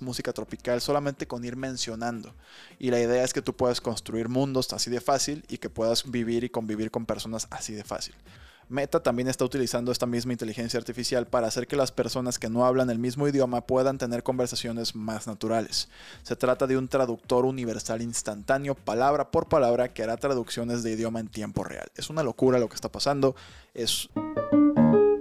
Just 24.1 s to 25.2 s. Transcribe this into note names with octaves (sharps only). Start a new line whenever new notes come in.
D#4
D5
D4
D#2
G#4